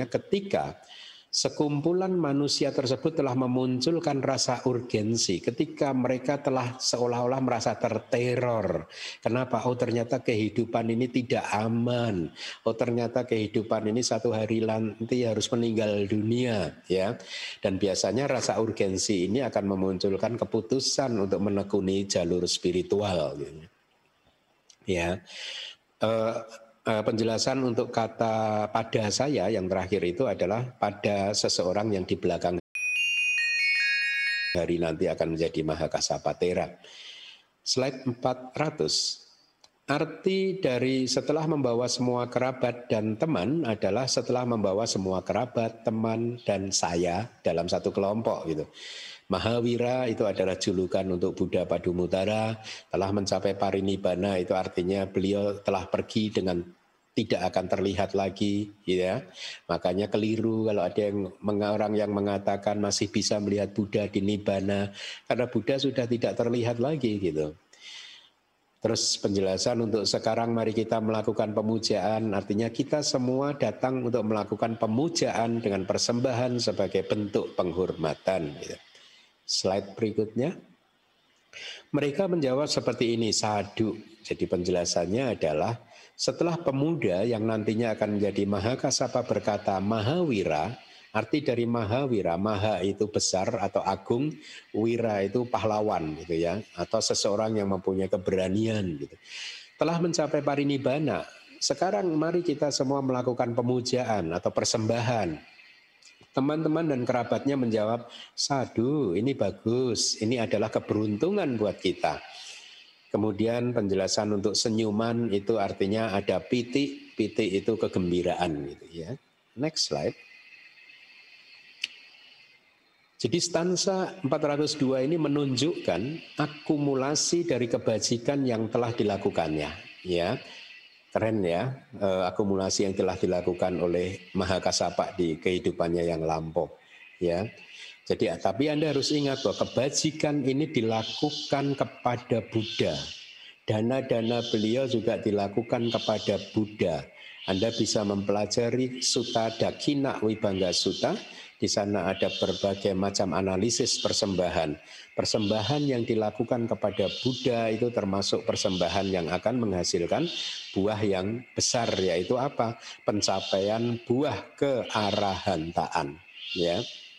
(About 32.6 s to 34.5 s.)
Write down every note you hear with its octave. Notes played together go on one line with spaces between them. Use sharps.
D#7
F7
D#7
A#6
C#7
A#6
G#6
A#6
C#7
A#6